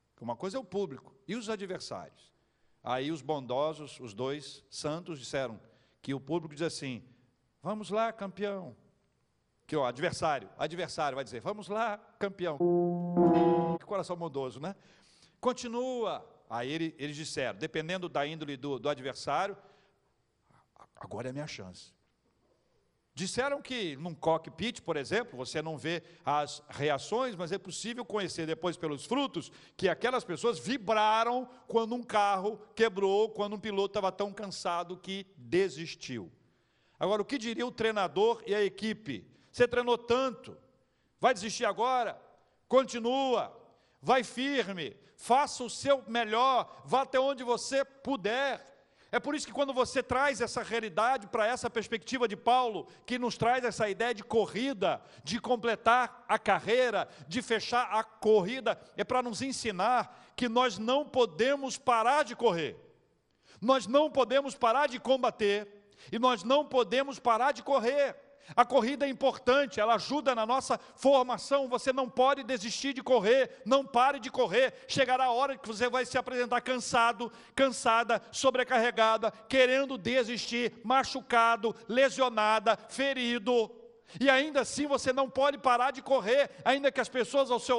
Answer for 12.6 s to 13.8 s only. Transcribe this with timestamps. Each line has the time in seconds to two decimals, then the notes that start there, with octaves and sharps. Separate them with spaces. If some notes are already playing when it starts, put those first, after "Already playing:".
Already playing: F3
13.17 F3
13.23 E3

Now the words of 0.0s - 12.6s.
Uma coisa é o público, e os adversários? Aí os bondosos, os dois santos, disseram que o público diz assim: Vamos lá, campeão. Que o adversário, adversário vai dizer: Vamos lá, campeão.